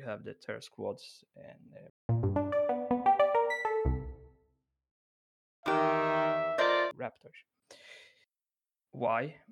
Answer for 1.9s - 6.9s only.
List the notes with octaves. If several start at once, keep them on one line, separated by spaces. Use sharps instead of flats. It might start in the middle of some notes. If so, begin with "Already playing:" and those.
A#2
G2
D4
D5
B3
B3
G4
D5
A#4
B6
A4
C2
E2 D#3 G4 E5
A3 F4 A#4 C5 D5 D#5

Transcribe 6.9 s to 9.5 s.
Raptors. Why?